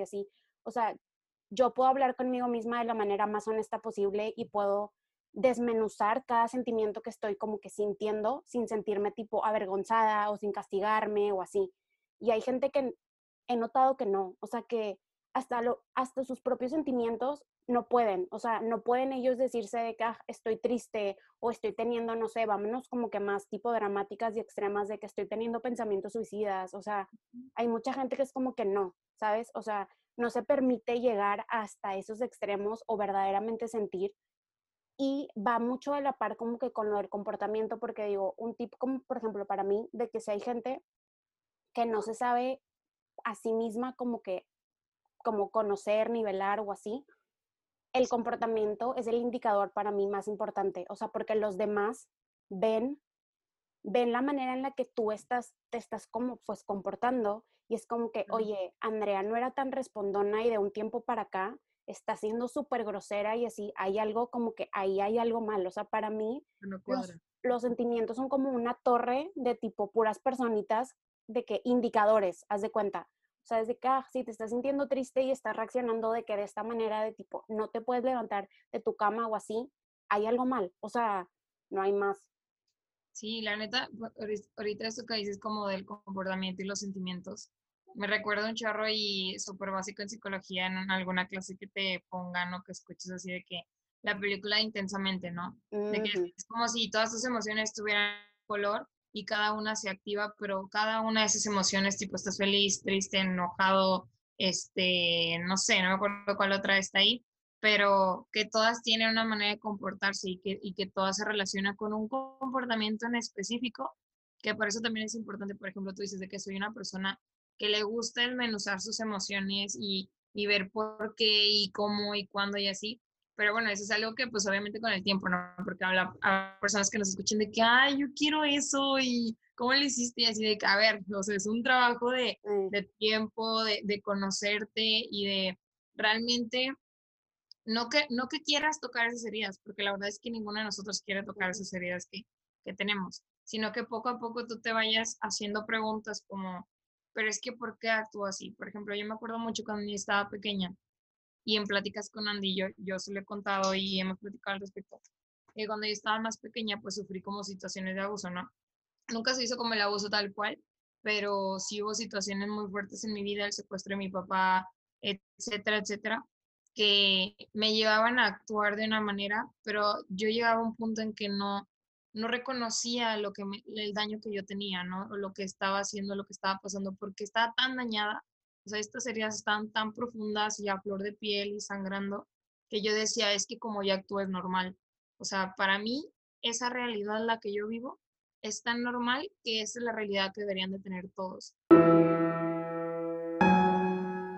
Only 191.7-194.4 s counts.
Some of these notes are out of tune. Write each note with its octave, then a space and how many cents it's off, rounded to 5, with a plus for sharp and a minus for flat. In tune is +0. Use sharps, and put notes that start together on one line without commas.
E3 +20 E4 +0 E6 +0
F#3 +0 G#5 +15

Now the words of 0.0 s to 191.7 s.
así. O sea, yo puedo hablar conmigo misma de la manera más honesta posible y puedo desmenuzar cada sentimiento que estoy como que sintiendo sin sentirme tipo avergonzada o sin castigarme o así. Y hay gente que he notado que no, o sea que hasta, lo, hasta sus propios sentimientos no pueden, o sea, no pueden ellos decirse de que ah, estoy triste o estoy teniendo, no sé, vámonos como que más tipo dramáticas y extremas de que estoy teniendo pensamientos suicidas, o sea, hay mucha gente que es como que no, ¿sabes? O sea, no se permite llegar hasta esos extremos o verdaderamente sentir y va mucho de la par como que con lo del comportamiento, porque digo, un tip como por ejemplo para mí, de que si hay gente que no se sabe a sí misma como que, como conocer, nivelar o así, el comportamiento es el indicador para mí más importante, o sea, porque los demás ven, ven la manera en la que tú estás, te estás como pues comportando y es como que, oye, Andrea no era tan respondona y de un tiempo para acá está siendo súper grosera y así, hay algo como que ahí hay algo malo. O sea, para mí, los, sentimientos son como una torre de tipo puras personitas, de que indicadores, haz de cuenta. O sea, desde que ah, si te estás sintiendo triste y estás reaccionando de que de esta manera, de tipo, no te puedes levantar de tu cama o así, hay algo mal. O sea, no hay más. Sí, la neta, ahorita esto que dices como del comportamiento y los sentimientos, me recuerda un chorro y súper básico en psicología en alguna clase que te pongan o que escuches así de que la película intensamente, ¿no? De que es como si todas tus emociones tuvieran color y cada una se activa, pero cada una de esas emociones, tipo estás feliz, triste, enojado, este, no sé, no me acuerdo cuál otra está ahí, pero que todas tienen una manera de comportarse y que, y que todas se relacionan con un comportamiento en específico, que por eso también es importante, por ejemplo, tú dices de que soy una persona que le gusta desmenuzar sus emociones y, y ver por qué y cómo y cuándo y así. Pero bueno, eso es algo que pues obviamente con el tiempo, ¿no? Porque habla a personas que nos escuchen de que, ay, yo quiero eso y cómo le hiciste y así de que, a ver, o sea, es un trabajo de, de tiempo, de, de, conocerte y de realmente, no que, no que quieras tocar esas heridas, porque la verdad es que ninguno de nosotros quiere tocar esas heridas que, que tenemos, sino que poco a poco tú te vayas haciendo preguntas como, pero es que ¿por qué actúo así? Por ejemplo, yo me acuerdo mucho cuando yo estaba pequeña y en pláticas con Andy, yo, yo se lo he contado y hemos platicado al respecto. Y cuando yo estaba más pequeña, pues sufrí como situaciones de abuso, ¿no? Nunca se hizo como el abuso tal cual, pero sí hubo situaciones muy fuertes en mi vida, el secuestro de mi papá, etcétera, etcétera, que me llevaban a actuar de una manera, pero yo llegaba a un punto en que no, no reconocía lo que el daño que yo tenía, ¿no? O lo que estaba haciendo, lo que estaba pasando, porque estaba tan dañada, o sea, estas heridas estaban tan profundas y a flor de piel y sangrando, que yo decía, es que como ya actúo es normal. O sea, para mí, esa realidad en la que yo vivo es tan normal que esa es la realidad que deberían de tener todos.